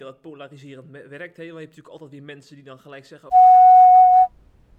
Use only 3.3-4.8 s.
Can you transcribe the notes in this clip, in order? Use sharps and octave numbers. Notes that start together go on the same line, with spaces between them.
F#5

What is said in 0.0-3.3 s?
niet dat het polariserend werkt. Hè? Want je hebt natuurlijk altijd weer mensen die dan gelijk zeggen...